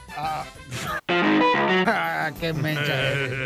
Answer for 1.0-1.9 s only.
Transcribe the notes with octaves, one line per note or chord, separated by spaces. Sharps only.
F3
D#3 G#3
B4
C#2
F#3